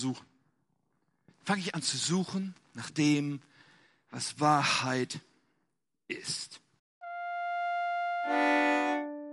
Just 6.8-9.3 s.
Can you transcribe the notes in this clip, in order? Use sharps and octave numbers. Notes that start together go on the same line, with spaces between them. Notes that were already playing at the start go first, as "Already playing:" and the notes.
F5
B3 D4 F#4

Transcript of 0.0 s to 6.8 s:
suchen fange ich an zu suchen nach dem, was Wahrheit ist.